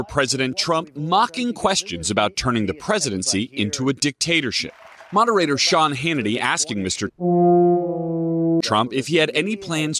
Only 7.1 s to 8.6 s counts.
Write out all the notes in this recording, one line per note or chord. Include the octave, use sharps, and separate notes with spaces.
F3
E3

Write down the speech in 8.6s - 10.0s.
Trump if he had any plans